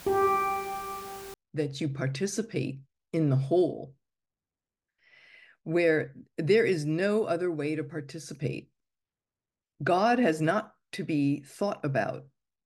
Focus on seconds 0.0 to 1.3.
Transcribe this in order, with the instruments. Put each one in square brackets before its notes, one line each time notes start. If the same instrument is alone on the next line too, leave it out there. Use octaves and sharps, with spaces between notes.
[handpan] G4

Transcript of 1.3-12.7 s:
that you participate in the whole, where there is no other way to participate. God has not to be thought about.